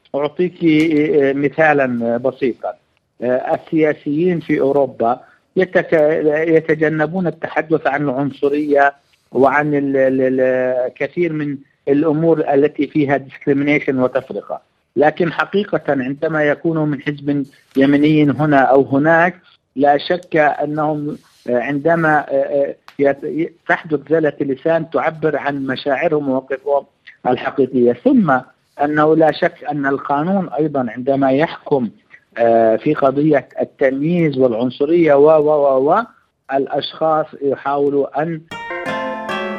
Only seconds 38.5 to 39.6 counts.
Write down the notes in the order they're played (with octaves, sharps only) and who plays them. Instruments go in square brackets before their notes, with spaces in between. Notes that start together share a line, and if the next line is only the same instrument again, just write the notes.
[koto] A#4
[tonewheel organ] F4 C5 F5
[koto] A3 F4 [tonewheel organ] C4 C5
[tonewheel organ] G#3 F#4 C#5 [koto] G4 E5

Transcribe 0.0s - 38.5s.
أعطيك آه، مثالا بسيطا. آه، السياسيين في أوروبا يتجنبون التحدث عن العنصرية وعن الكثير من الأمور التي فيها discrimination وتفرقة. لكن حقيقة عندما يكونوا من حزب يمني هنا أو هناك لا شك أنهم عندما تحدث زلة اللسان تعبر عن مشاعرهم ومواقفهم الحقيقية. ثم أنه لا شك أن القانون أيضا عندما يحكم في قضية التمييز والعنصرية و و و الأشخاص يحاولوا أن